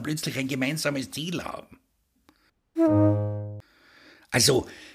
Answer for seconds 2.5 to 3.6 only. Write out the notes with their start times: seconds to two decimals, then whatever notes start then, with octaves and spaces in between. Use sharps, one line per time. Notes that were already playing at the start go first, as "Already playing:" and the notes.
2.77 E4
2.86 G#2 D#4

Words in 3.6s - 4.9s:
Also,